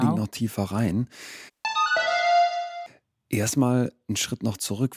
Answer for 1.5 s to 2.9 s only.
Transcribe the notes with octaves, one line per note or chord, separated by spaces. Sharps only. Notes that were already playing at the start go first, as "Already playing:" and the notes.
A5
D#6
F#6
E5
F5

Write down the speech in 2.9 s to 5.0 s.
Erstmal einen Schritt noch zurück.